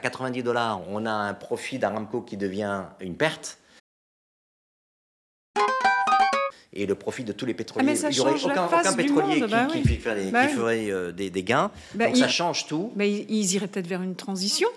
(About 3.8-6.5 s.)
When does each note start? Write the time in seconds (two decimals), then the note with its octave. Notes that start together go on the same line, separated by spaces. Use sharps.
5.56 G#4 B4 C6
5.68 C5
5.81 B4 G5
6.07 G5 D#6
6.20 G5 C#6
6.33 C#5 D#6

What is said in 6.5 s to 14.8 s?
et le profit de tous les pétroliers. Ah, il n'y aurait aucun, pétrolier qui, bah ferait, bah euh, des, gains. Bah, Donc ça change tout. ils, iraient peut-être vers une transition.